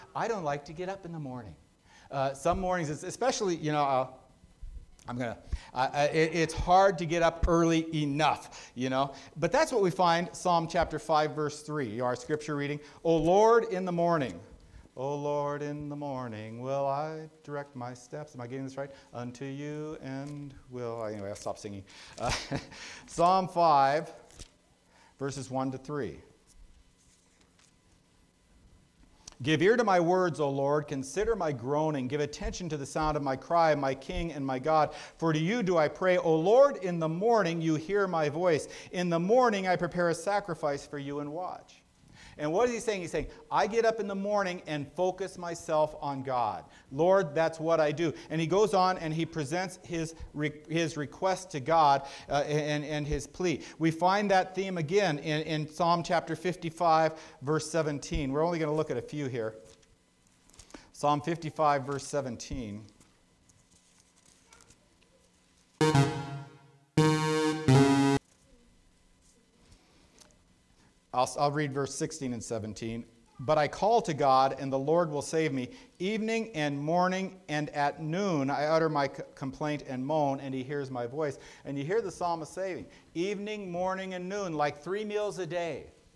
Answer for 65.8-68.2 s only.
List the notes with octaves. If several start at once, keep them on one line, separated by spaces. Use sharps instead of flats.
D#3
C#3
D#3
C3
C#3